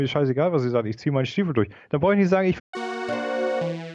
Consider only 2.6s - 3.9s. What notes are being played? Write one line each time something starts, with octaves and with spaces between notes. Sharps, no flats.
A#3 F#4 F#5
C4 D4
E3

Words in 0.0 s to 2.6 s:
mir scheißegal, was ihr sagt, ich ziehe meinen Stiefel durch, dann brauche ich nicht sagen, ich